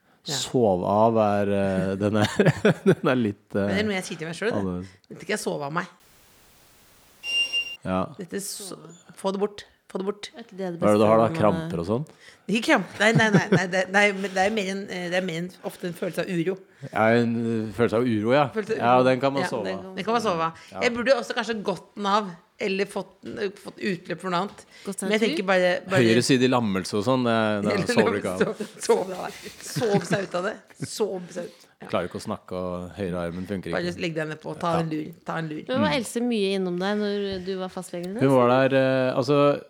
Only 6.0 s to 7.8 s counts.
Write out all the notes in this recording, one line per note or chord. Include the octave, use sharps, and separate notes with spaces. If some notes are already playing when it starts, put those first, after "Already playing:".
F7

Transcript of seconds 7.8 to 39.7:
Ja. Dette so Få det bort. Få det bort. Er det det Hva er det du har, da? Kramper og sånn? Ikke kramp. Nei, nei, nei, nei, det, nei det er mer en, det er mer en, ofte en følelse av uro. Ja, en følelse av uro, ja. Av Ja, den kan man Ja, sove den av. Det kan man sove av. Jeg burde også kanskje gått den av. Eller fått, fått utløp for noe annet. Men jeg tenker bare, bare Høyre side i lammelse og sånn, det, det sover du ikke av. Sov- Sov seg ut av det. Sov seg ut. Ja. Klarer ikke å snakke, og høyrearmen funker ikke. Bare legg deg nedpå. Ta en lur. Ta en lur. Men var Else mye innom deg når du var fastlegen Hun var der eh, Altså,